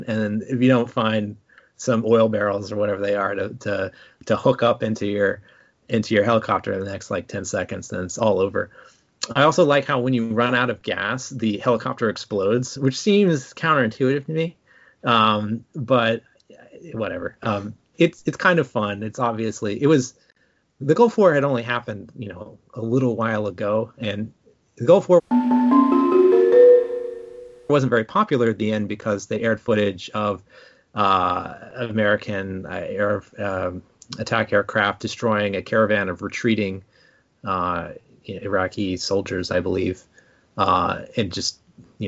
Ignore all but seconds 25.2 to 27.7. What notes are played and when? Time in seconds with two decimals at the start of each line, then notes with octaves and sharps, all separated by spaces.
25.31 B3
25.51 B3
25.71 C#4
25.92 F4
26.12 F#4
26.32 A#4
26.52 B4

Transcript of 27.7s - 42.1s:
wasn't very popular at the end because they aired footage of uh, American uh, air um, attack aircraft destroying a caravan of retreating uh, Iraqi soldiers, I believe, uh, and just you